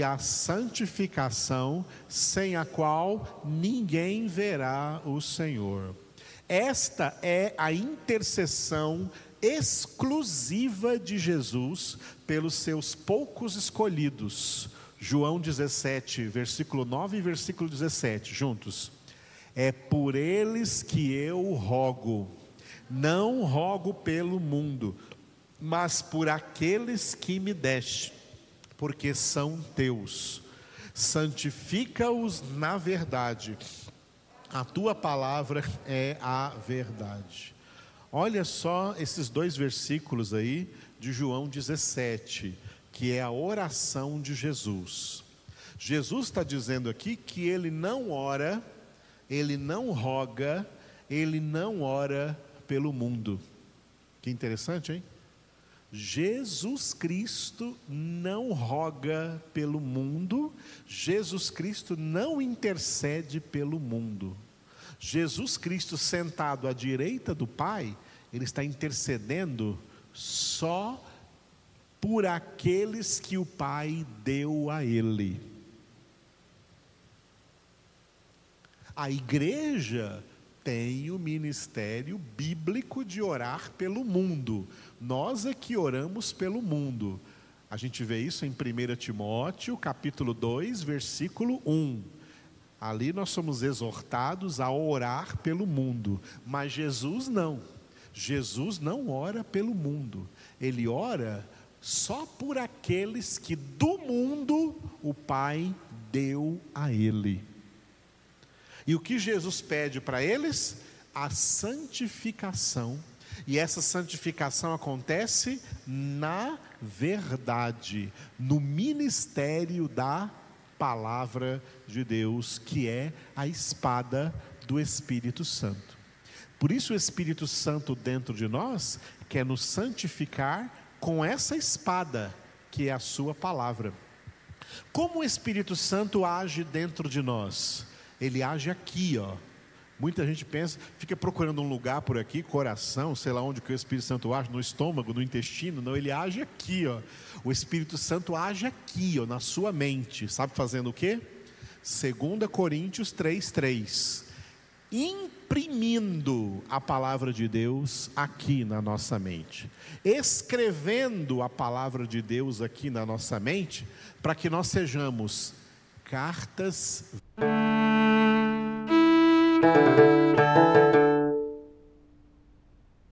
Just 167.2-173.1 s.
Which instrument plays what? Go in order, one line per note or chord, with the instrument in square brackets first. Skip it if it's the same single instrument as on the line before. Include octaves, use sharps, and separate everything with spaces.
[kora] D3 [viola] A3
[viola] E4
[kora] E3 [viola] E4
[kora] D3
C3
D3
[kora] D3 [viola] A4
[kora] E3
D3
D3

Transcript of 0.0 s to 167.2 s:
a santificação, sem a qual ninguém verá o Senhor. Esta é a intercessão exclusiva de Jesus pelos seus poucos escolhidos João 17, versículo 9 e versículo 17, juntos. É por eles que eu rogo, não rogo pelo mundo, mas por aqueles que me deste, porque são teus. Santifica-os na verdade, a tua palavra é a verdade. Olha só esses dois versículos aí de João 17 que é a oração de Jesus. Jesus está dizendo aqui que ele não ora, ele não roga, ele não ora pelo mundo. Que interessante, hein? Jesus Cristo não roga pelo mundo, Jesus Cristo não intercede pelo mundo. Jesus Cristo sentado à direita do Pai, ele está intercedendo só por aqueles que o Pai deu a ele. A igreja tem o ministério bíblico de orar pelo mundo. Nós é que oramos pelo mundo. A gente vê isso em 1 Timóteo, capítulo 2, versículo 1. Ali nós somos exortados a orar pelo mundo, mas Jesus não. Jesus não ora pelo mundo. Ele ora só por aqueles que do mundo o Pai deu a ele. E o que Jesus pede para eles? A santificação. E essa santificação acontece na verdade, no ministério da palavra de Deus, que é a espada do Espírito Santo. Por isso, o Espírito Santo dentro de nós quer nos santificar com essa espada que é a Sua palavra. Como o Espírito Santo age dentro de nós? Ele age aqui, ó. Muita gente pensa, fica procurando um lugar por aqui, coração, sei lá onde que o Espírito Santo age, no estômago, no intestino. Não, ele age aqui, ó. O Espírito Santo age aqui, ó, na sua mente. Sabe fazendo o quê? 2 Coríntios 3:3. imprimindo a palavra de Deus aqui na nossa mente, escrevendo a palavra de Deus aqui na nossa mente, para que nós sejamos cartas